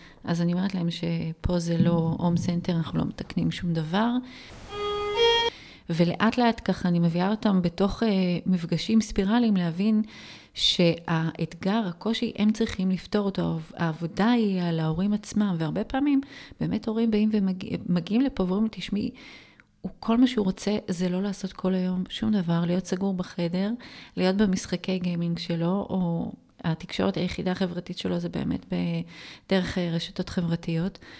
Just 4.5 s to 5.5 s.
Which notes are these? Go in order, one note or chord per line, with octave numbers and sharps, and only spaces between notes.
G#4
A#4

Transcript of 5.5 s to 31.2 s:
ולאט לאט ככה אני מביאה אותם בתוך uh, מפגשים ספירליים להבין שהאתגר, הקושי, הם צריכים לפתור אותו. העבודה היא על ההורים עצמם, והרבה פעמים באמת הורים באים ומגיעים ומגיע, לפה ואומרים, תשמעי, כל מה שהוא רוצה זה לא לעשות כל היום שום דבר, להיות סגור בחדר, להיות במשחקי gaming שלו, או התקשורת היחידה החברתית שלו זה באמת בדרך אה, רשתות חברתיות.